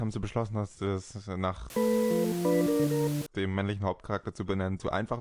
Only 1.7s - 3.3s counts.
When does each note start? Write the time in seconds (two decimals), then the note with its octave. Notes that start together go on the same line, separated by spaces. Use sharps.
1.76 A3 B4
2.11 F3
2.45 D4 B4
2.68 A#4
2.80 D3
2.91 A#4